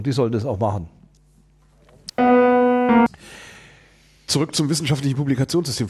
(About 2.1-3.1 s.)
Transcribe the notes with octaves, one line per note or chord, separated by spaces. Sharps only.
B3
A#3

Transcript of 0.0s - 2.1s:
Die sollen das auch machen.